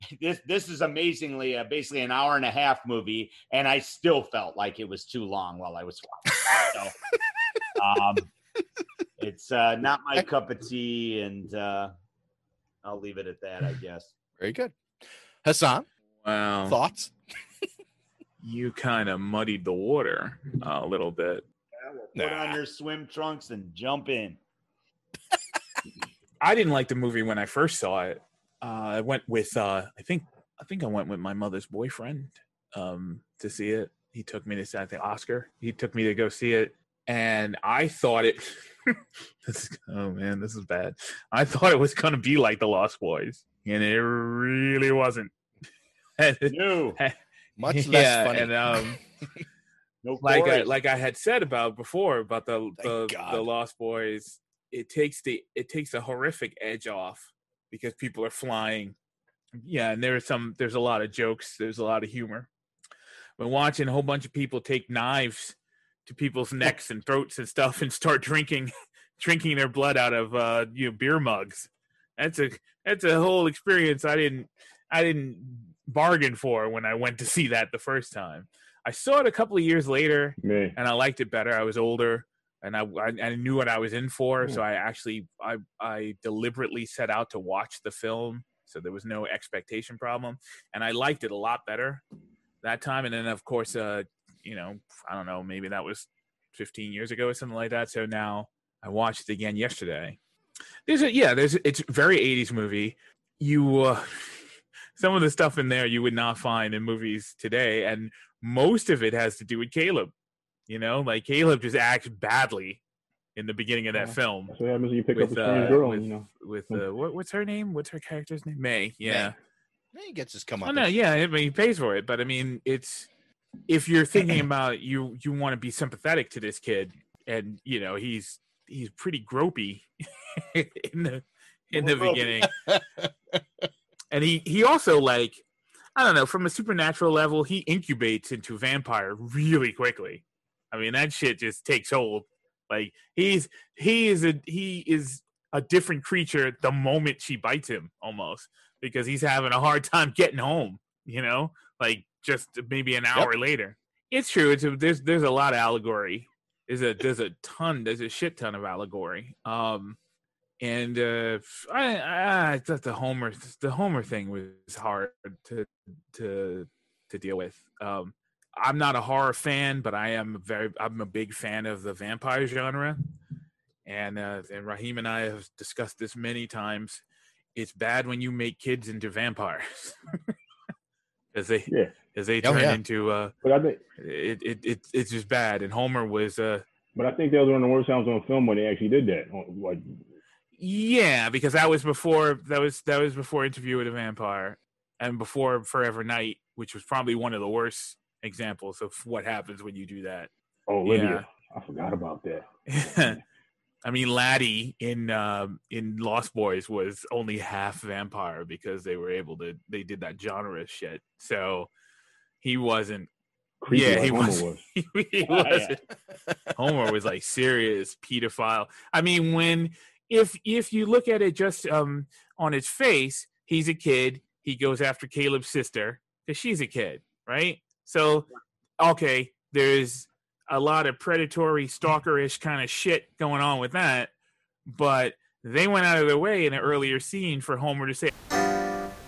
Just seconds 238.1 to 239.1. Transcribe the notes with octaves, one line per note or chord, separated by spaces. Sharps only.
F3 G3 B3 D4